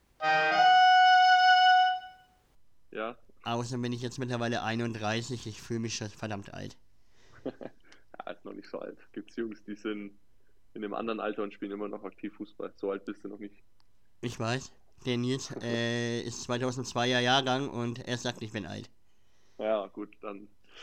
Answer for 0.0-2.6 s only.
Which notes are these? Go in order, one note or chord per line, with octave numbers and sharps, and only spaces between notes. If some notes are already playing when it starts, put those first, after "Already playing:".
D#5 G5
F#5